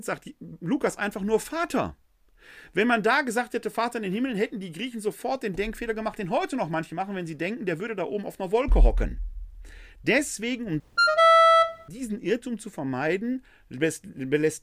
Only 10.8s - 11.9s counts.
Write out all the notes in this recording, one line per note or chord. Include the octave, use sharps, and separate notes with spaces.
F6
D#5
E5